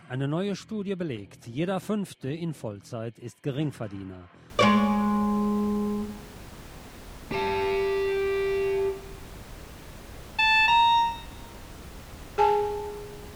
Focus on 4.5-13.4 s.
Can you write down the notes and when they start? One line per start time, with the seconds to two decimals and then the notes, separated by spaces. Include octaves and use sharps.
4.59 G#3 C#5 D5
7.32 G4 A5
10.39 A5
10.68 A#5
12.38 G#4 G#5 A5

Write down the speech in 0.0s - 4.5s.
Eine neue Studie belegt, jeder Fünfte in Vollzeit ist Geringverdiener.